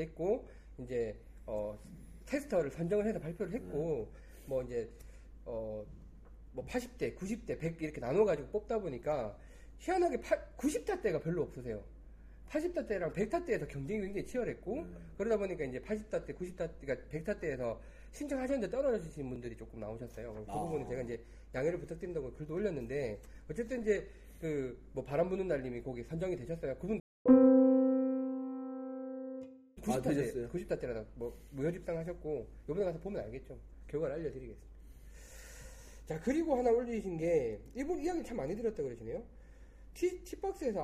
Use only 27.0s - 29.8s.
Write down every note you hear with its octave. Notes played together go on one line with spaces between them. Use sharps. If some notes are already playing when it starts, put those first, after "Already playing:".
C4 B4